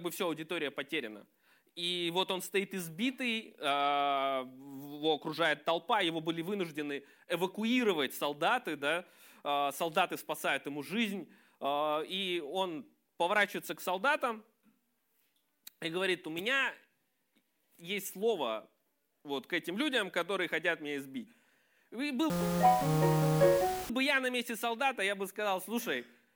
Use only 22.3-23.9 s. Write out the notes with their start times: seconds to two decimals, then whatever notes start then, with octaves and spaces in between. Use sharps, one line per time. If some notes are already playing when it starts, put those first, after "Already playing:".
Already playing: F3
22.40 G#4
22.60 D#5 F#5 B5
22.80 D#3 C#4
23.01 F4 A#4 C#5
23.21 C#4
23.40 F4 A#4 C#5
23.61 F#4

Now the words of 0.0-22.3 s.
бы все, аудитория потеряна. И вот он стоит избитый, а, его окружает толпа, его были вынуждены эвакуировать солдаты, да, а, солдаты спасают ему жизнь, а, и он поворачивается к солдатам и говорит, у меня есть слово вот к этим людям, которые хотят меня избить. Был